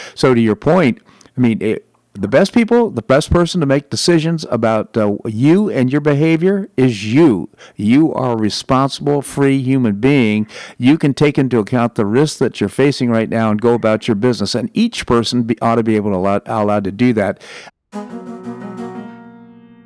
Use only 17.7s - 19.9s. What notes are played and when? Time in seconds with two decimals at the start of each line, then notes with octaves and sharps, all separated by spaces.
17.93 G#3 B3
18.10 F#3 A#3
18.26 F#3 A#3
18.44 B2 A#3
18.60 F#3 G#3
18.78 A#3 F#4
18.95 G#3 A#3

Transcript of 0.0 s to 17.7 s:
So to your point, I mean, it, the best people, the best person to make decisions about uh, you and your behavior is you. You are a responsible, free human being. You can take into account the risks that you're facing right now and go about your business. And each person be, ought to be able to allow, allowed to do that.